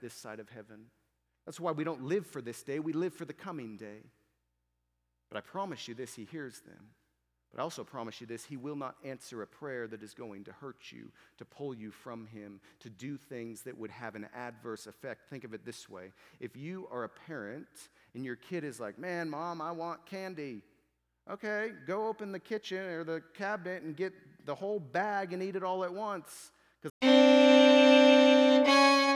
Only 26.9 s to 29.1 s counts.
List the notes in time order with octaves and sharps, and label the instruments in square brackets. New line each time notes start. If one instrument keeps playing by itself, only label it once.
[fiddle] C4 D4
C#4 G#5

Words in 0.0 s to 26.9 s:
this side of heaven. That's why we don't live for this day, we live for the coming day. But I promise you this He hears them. But I also promise you this He will not answer a prayer that is going to hurt you, to pull you from Him, to do things that would have an adverse effect. Think of it this way if you are a parent and your kid is like, Man, mom, I want candy. Okay, go open the kitchen or the cabinet and get the whole bag and eat it all at once because